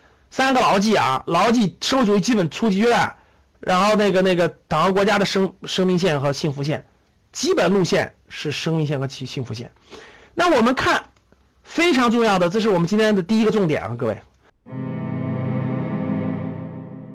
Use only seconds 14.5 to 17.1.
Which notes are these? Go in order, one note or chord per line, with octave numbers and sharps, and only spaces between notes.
G#2 C3 E3 G3 A3